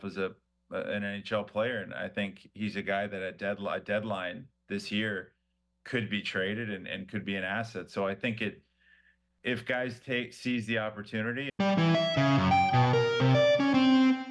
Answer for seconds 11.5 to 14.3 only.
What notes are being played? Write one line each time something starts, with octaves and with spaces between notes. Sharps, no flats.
G3
E3
E5
C#3
F#2
G5
B2
A#4
C3
D5
C#4
C4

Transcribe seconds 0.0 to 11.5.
as a, an NHL player. And I think he's a guy that at deadline, deadline this year could be traded and, and could be an asset. So I think it, if guys take seize the opportunity